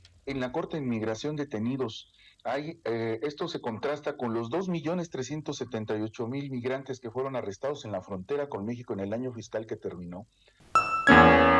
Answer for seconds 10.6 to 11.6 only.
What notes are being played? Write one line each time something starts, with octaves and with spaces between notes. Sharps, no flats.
E6
E2 A#3 C#4 G#6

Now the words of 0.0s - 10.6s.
en la Corte de Inmigración detenidos. Hay, esto se contrasta con los dos millones trescientos setenta y ocho mil migrantes que fueron arrestados en la frontera con México en el año fiscal que terminó.